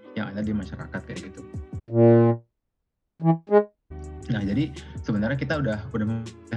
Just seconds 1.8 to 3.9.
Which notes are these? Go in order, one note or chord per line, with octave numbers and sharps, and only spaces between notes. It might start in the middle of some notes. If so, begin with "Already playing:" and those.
A#2
E3
G#3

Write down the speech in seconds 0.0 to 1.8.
yang ada di masyarakat kayak gitu